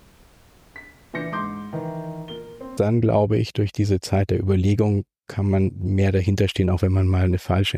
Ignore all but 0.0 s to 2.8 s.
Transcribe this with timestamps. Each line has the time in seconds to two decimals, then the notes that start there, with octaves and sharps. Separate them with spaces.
0.76 B6
1.13 A#2 E3 D4 G6 A#6 C#7
1.32 G#2 C6 D6 G6
1.73 D#3 E3
2.28 A#2 A#4 G7
2.61 C4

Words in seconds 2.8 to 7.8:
dann, glaube ich, durch diese Zeit der Überlegung kann man mehr dahinter stehen, auch wenn man mal eine falsche